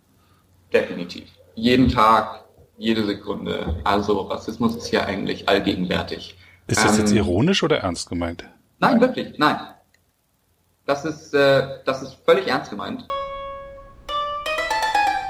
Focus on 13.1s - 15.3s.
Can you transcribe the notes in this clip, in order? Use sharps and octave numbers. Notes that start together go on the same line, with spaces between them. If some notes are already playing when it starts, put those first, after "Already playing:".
Already playing: C#5
D5
D#5
E5
A5
A5
G#5
G5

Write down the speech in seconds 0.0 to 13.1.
Definitiv. Jeden Tag, jede Sekunde. Also Rassismus ist ja eigentlich allgegenwärtig. Ist das ähm, jetzt ironisch oder ernst gemeint? Nein, wirklich, nein. Das ist, äh, das ist völlig ernst gemeint.